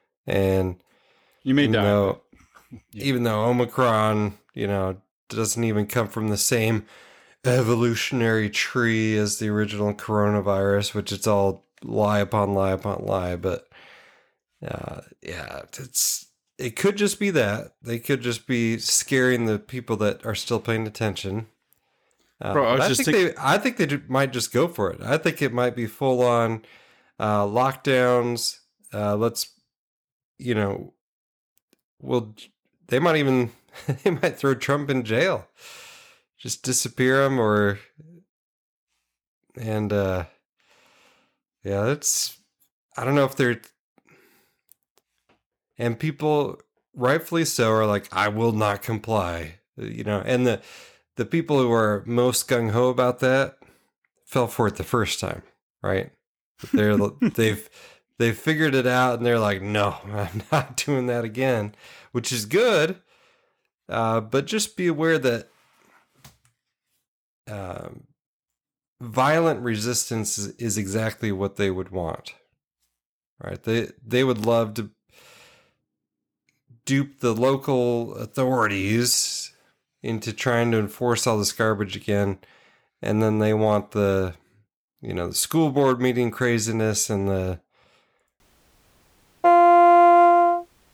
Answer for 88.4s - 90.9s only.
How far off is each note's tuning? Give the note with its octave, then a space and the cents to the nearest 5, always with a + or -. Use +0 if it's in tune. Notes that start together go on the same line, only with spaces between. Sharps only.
F4 -10